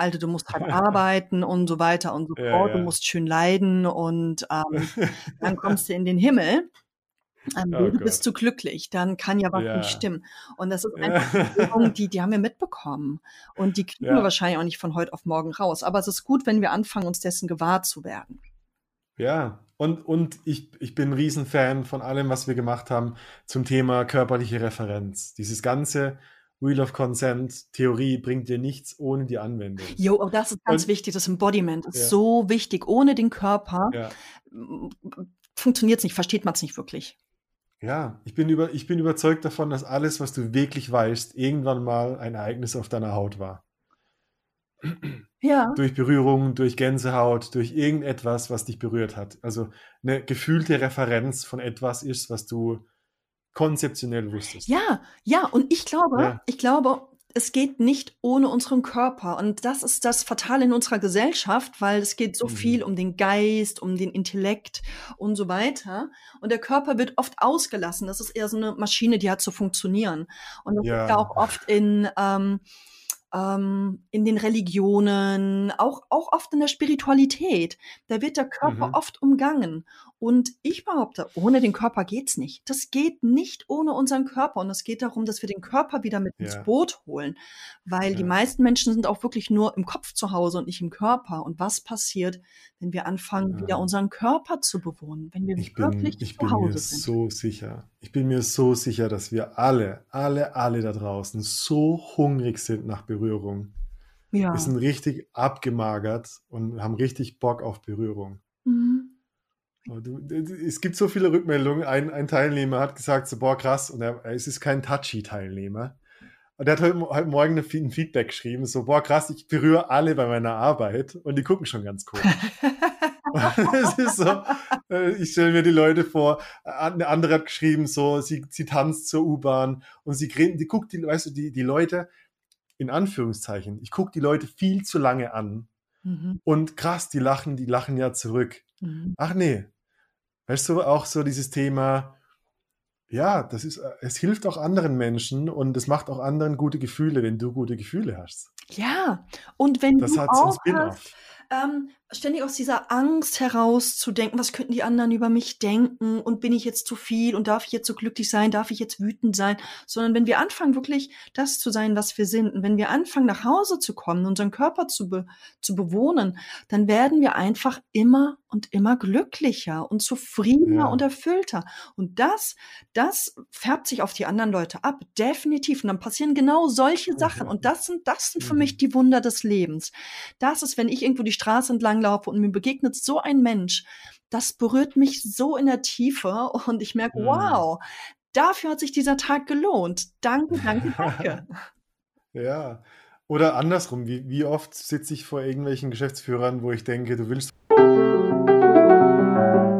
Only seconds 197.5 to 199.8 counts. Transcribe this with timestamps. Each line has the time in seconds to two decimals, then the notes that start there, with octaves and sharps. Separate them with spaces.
197.70 A4
197.77 C3 G4
197.95 A3
198.13 F#3
198.30 C3
198.47 C3 G4
198.61 A3 F#4
198.75 E4
198.83 F#3
198.89 F#4
199.00 C3
199.18 G3
199.35 A2
199.54 G3